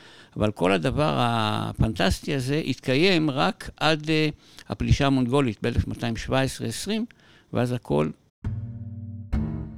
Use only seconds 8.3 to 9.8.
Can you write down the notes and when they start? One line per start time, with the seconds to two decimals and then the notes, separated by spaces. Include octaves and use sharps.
8.44 G2 A#2
9.33 D#2 A2